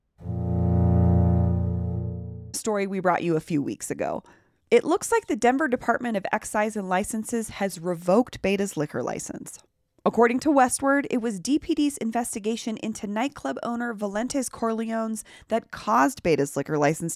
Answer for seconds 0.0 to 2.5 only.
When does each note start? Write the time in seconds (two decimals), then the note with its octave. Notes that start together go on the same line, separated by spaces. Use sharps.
0.23 F2 A#2